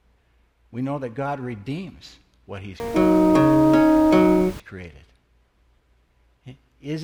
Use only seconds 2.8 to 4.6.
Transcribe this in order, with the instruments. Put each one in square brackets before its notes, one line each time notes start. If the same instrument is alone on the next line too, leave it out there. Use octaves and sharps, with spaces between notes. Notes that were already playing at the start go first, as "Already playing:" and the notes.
Already playing: [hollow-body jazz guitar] A#3
[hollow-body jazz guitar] F#3 [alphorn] D#4
[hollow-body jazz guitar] C#3
C#4
F#3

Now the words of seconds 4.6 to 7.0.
created. Is